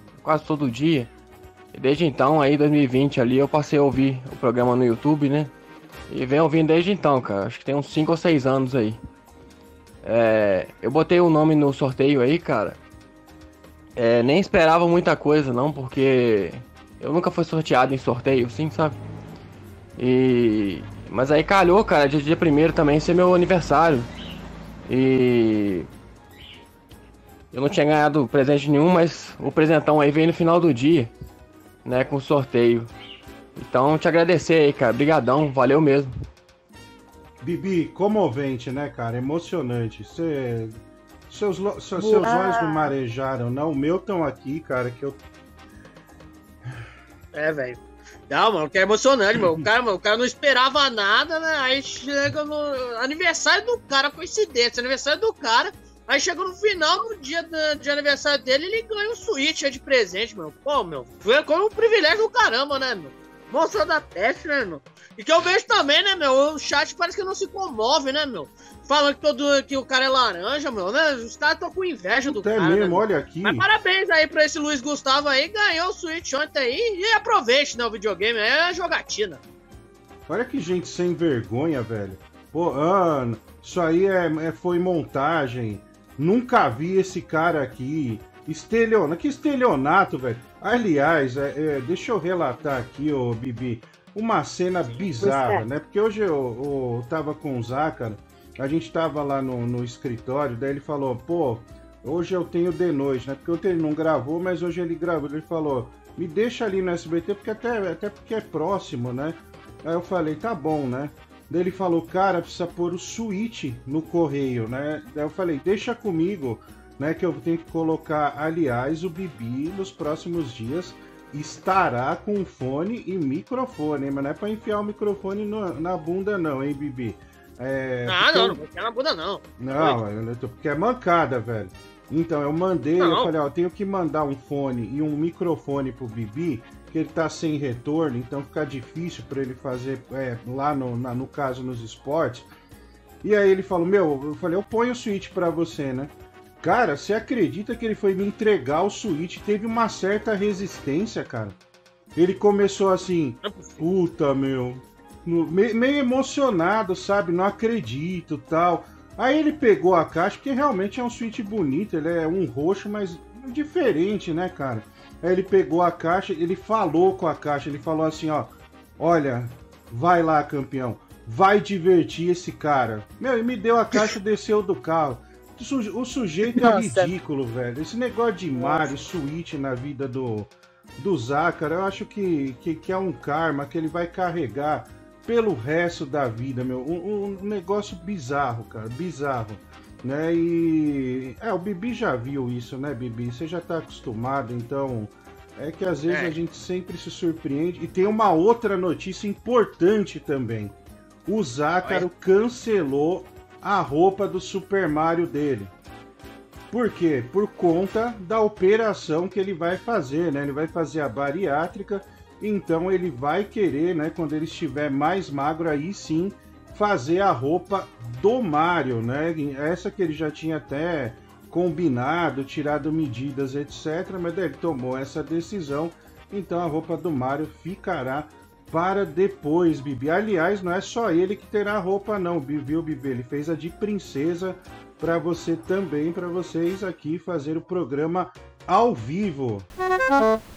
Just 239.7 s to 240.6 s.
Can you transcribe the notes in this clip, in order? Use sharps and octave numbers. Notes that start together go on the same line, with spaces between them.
F#4
F#4
C5
C#4
A3